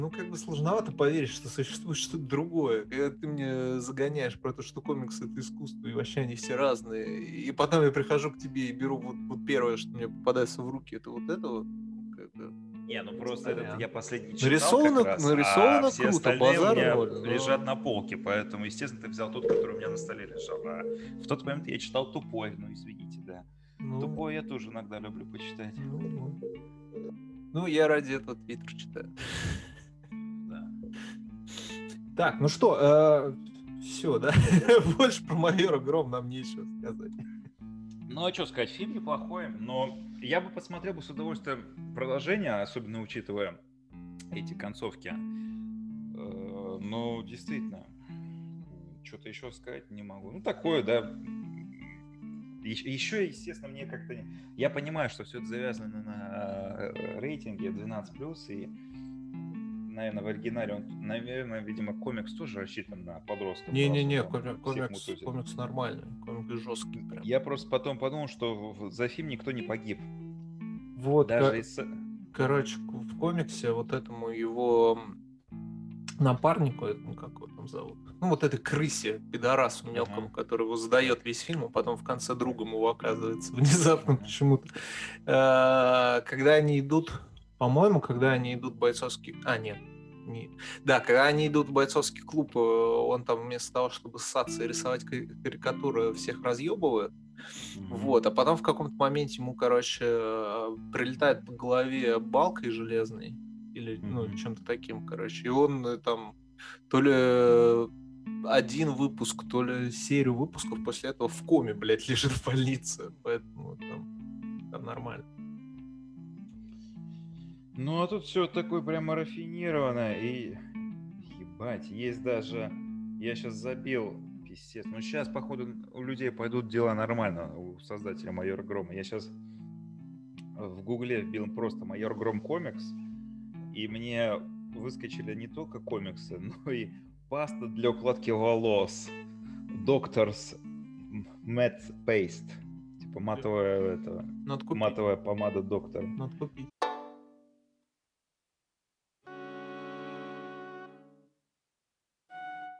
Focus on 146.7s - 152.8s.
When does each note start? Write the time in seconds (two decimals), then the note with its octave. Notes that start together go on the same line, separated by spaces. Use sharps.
146.82 D3 B3 D4
149.27 D3 G#3 C#4 F#4
152.31 F#5